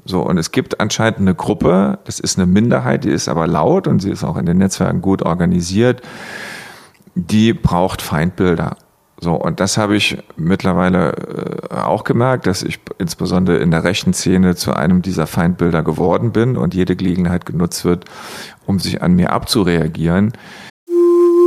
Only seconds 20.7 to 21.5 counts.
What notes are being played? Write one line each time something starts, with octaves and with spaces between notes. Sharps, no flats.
F4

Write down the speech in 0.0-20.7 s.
So, und es gibt anscheinend eine Gruppe, das ist eine Minderheit, die ist aber laut und sie ist auch in den Netzwerken gut organisiert, die braucht Feindbilder. So, und das habe ich mittlerweile äh, auch gemerkt, dass ich insbesondere in der rechten Szene zu einem dieser Feindbilder geworden bin und jede Gelegenheit genutzt wird, um sich an mir abzureagieren.